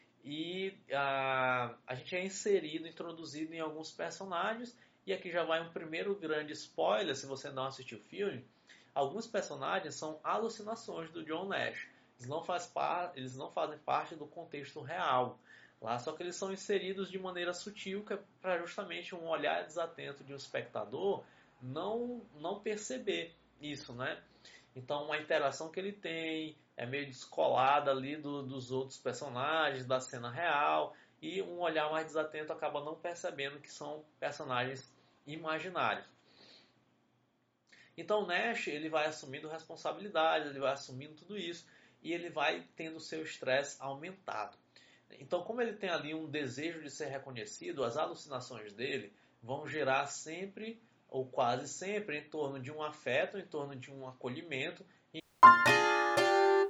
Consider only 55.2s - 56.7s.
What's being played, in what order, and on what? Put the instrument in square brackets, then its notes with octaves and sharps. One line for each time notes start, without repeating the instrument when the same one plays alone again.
[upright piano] C6 F6 A6
[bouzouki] D4 F4 G#4 [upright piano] A#6 D#7
[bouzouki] D4 F4 G4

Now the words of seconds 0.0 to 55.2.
E uh, a gente é inserido, introduzido em alguns personagens. E aqui já vai um primeiro grande spoiler, se você não assistiu o filme. Alguns personagens são alucinações do John Nash. Eles não, faz par, eles não fazem parte do contexto real. Lá, só que eles são inseridos de maneira sutil é para justamente um olhar desatento de um espectador não, não perceber isso, né? Então, a interação que ele tem é meio descolada ali do, dos outros personagens, da cena real, e um olhar mais desatento acaba não percebendo que são personagens imaginários. Então, o Nash ele vai assumindo responsabilidades, ele vai assumindo tudo isso, e ele vai tendo seu estresse aumentado. Então, como ele tem ali um desejo de ser reconhecido, as alucinações dele vão gerar sempre ou quase sempre em torno de um afeto, em torno de um acolhimento e